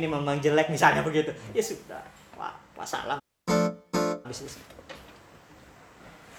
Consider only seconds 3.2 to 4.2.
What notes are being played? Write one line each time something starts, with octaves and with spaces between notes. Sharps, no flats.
F3 A3 D4
F3 A3 D4